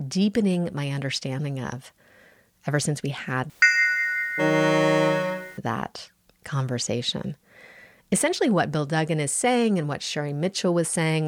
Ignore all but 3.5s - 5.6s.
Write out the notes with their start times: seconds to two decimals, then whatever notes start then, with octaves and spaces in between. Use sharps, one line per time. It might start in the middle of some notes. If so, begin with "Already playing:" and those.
3.62 F#6 A#6 C7
4.39 D#3 F#3